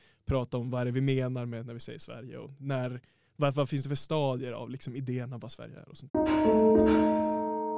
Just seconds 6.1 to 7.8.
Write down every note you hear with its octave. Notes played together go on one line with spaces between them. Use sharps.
D#4
A3
D#4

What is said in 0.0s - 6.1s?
prata om vad är det vi menar med när vi säger Sverige och när, vad, vad finns det för stadier av liksom idén av vad Sverige är och sånt